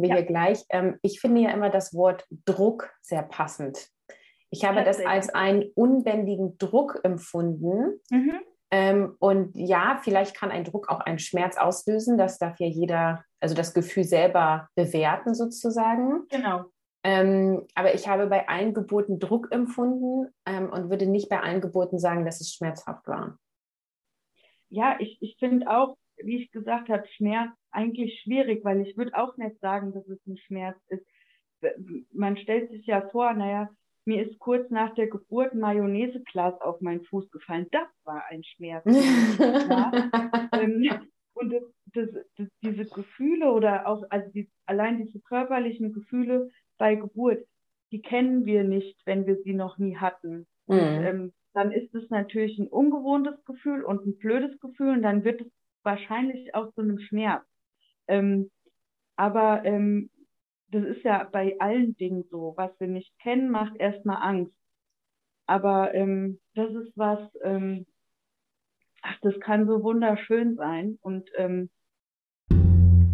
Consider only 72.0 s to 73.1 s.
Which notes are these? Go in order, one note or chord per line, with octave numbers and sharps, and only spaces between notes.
F2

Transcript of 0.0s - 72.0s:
wir ja. hier gleich. Ähm, ich finde ja immer das Wort Druck sehr passend. Ich habe das als einen unbändigen Druck empfunden. Mhm. Ähm, und ja, vielleicht kann ein Druck auch einen Schmerz auslösen. Das darf ja jeder, also das Gefühl selber bewerten sozusagen. Genau. Ähm, aber ich habe bei allen Geburten Druck empfunden ähm, und würde nicht bei allen Geburten sagen, dass es schmerzhaft war. Ja, ich, ich finde auch, wie ich gesagt habe, Schmerz eigentlich schwierig, weil ich würde auch nicht sagen, dass es ein Schmerz ist. Man stellt sich ja vor, naja, mir ist kurz nach der Geburt ein Mayonnaiseglas auf meinen Fuß gefallen. Das war ein Schmerz. ja. ähm, und das, das, das, diese Gefühle oder auch, also die, allein diese körperlichen Gefühle bei Geburt, die kennen wir nicht, wenn wir sie noch nie hatten. Mhm. Und, ähm, dann ist es natürlich ein ungewohntes Gefühl und ein blödes Gefühl und dann wird es wahrscheinlich auch zu einem Schmerz. Ähm, aber ähm, das ist ja bei allen Dingen so. Was wir nicht kennen, macht erstmal Angst. Aber ähm, das ist was, ähm, ach, das kann so wunderschön sein. Und ähm,